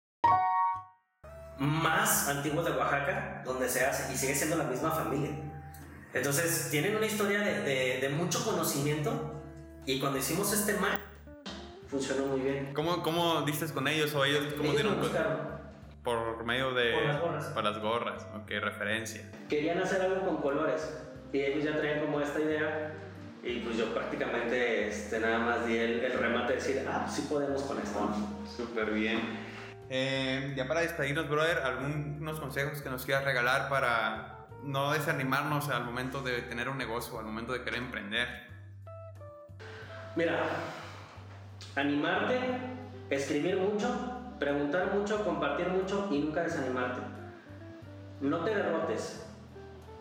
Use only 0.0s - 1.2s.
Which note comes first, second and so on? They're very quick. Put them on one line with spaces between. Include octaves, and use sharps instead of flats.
A#5 C#6 F#5